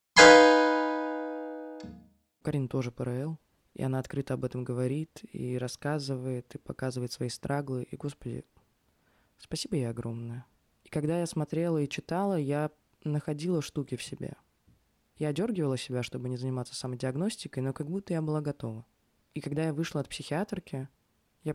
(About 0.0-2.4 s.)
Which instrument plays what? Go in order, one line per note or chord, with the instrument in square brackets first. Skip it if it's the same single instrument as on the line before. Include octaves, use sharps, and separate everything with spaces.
[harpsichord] D#4 B4 F5 G#5 B5 C6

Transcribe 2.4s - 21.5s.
Карины тоже ПРЛ, и она открыто об этом говорит, и рассказывает, и показывает свои страглы, и, господи, спасибо ей огромное. И когда я смотрела и читала, я находила штуки в себе– я одергивала себя, чтобы не заниматься самодиагностикой, но как будто я была готова. И когда я вышла от психиатрки, я